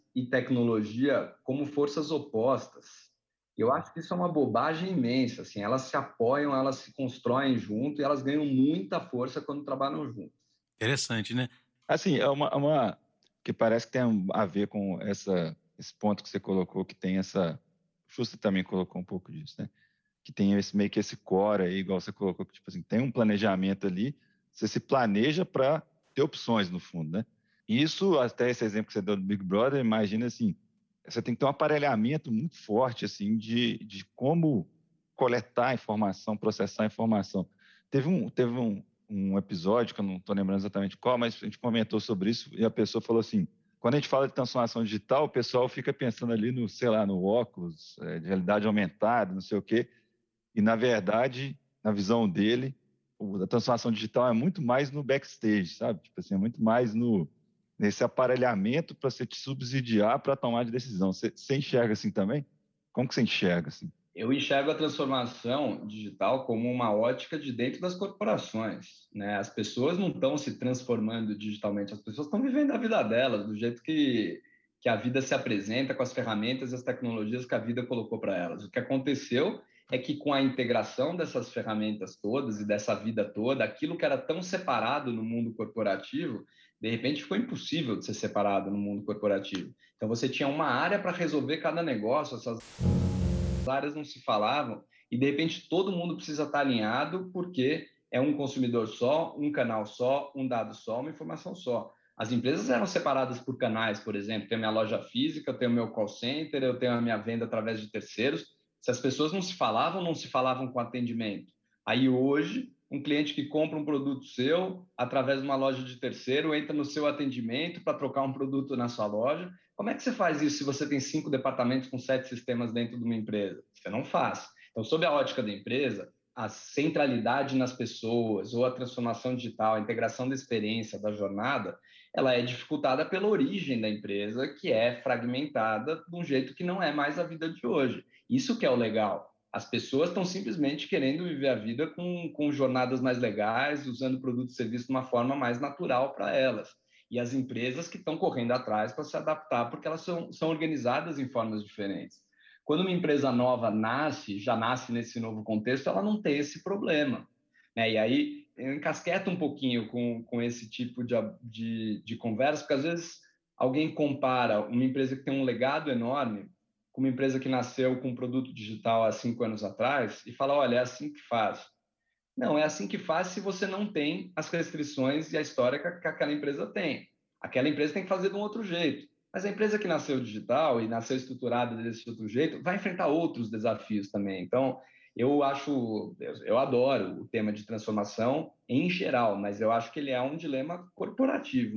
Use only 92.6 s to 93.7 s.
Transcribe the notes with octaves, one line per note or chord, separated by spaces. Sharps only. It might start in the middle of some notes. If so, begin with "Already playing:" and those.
F1 F#2
C2 F2